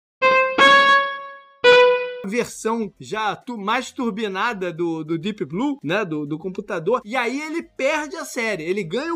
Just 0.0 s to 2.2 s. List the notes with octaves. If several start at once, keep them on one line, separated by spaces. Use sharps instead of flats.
C5
C#5
B4